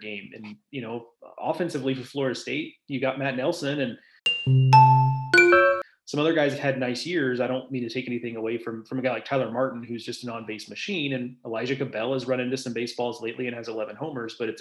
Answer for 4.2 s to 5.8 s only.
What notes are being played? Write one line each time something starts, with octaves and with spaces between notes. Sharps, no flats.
F7
C3
A5
F4 F#6 D7
C#5 E6 G6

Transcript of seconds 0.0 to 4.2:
game. And, you know, offensively for Florida State, you got Matt Nelson and